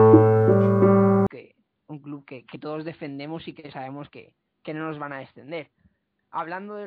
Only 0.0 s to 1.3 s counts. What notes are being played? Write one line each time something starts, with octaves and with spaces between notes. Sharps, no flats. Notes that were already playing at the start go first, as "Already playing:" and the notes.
Already playing: A2 A4
A2
G3
G3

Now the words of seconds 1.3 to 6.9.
que un club que, todos defendemos y que sabemos que, que no nos van a descender. Hablando de